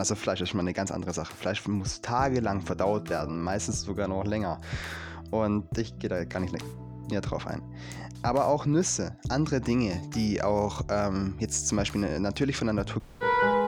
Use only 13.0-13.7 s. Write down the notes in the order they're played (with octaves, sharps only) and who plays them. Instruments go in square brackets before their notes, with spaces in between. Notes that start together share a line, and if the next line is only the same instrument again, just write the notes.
[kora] A#4 [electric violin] B4
[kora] G#3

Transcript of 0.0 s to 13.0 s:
Also Fleisch ist schon mal eine ganz andere Sache. Fleisch muss tagelang verdaut werden, meistens sogar noch länger. Und ich gehe da gar nicht näher drauf ein. Aber auch Nüsse, andere Dinge, die auch ähm, jetzt zum Beispiel natürlich von der Natur